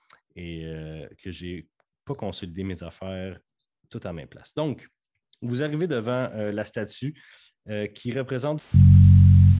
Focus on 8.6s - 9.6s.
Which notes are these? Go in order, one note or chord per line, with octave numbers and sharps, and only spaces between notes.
F#1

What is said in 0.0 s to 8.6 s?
et que j'ai pas consolidé mes affaires tout à ma place. Donc, vous arrivez devant la statue qui représente